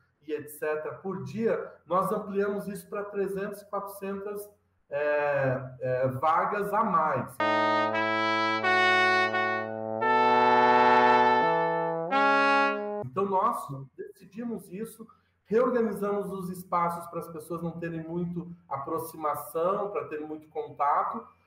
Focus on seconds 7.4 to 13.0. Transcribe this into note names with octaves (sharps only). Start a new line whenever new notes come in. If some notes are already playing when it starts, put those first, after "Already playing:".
Already playing: A2 D#4
E4
F#4
F#4
B2 A4
E3
G#3 C#4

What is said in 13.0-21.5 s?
Então, nós decidimos isso, reorganizamos os espaços para as pessoas não terem muito aproximação, para terem muito contato,